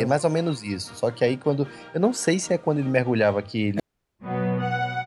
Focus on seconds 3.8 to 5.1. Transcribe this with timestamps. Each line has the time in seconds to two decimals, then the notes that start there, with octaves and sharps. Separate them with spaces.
4.22 B2 F#3 B3
4.60 F#5